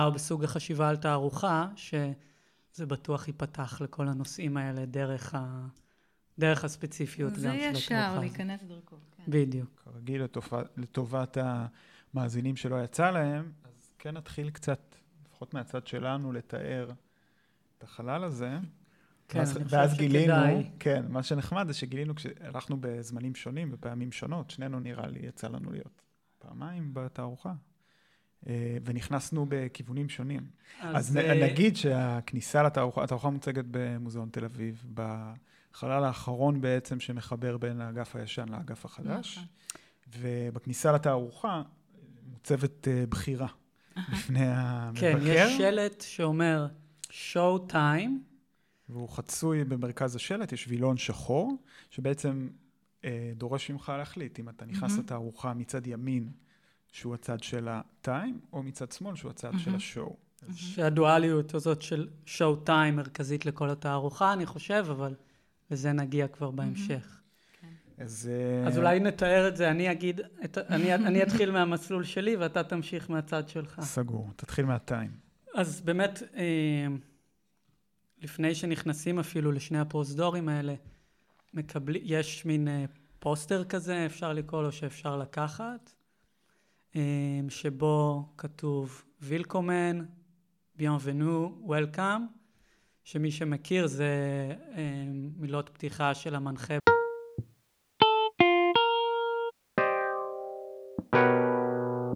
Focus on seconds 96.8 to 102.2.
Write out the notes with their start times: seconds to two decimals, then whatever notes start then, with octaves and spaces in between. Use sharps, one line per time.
96.87 A#4
98.02 A4
98.40 F4
98.76 A#4
99.78 G4 C5 D5 D#5 G5
101.13 B2 G4 A#4 B4 C#5 F#5